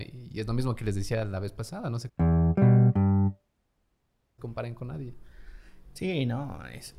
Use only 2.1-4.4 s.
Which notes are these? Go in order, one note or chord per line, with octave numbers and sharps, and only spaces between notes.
E2
B2 G3
G2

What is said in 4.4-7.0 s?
comparen con nadie. Sí, no, es,